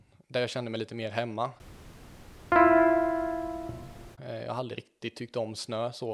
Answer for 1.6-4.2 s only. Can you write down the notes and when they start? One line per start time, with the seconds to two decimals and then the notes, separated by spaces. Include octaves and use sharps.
2.52 E4 F4